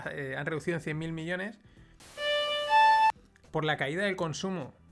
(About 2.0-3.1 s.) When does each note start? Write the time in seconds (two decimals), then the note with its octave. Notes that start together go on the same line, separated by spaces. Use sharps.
2.18 D5
2.68 A5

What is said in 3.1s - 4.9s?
por la caída del consumo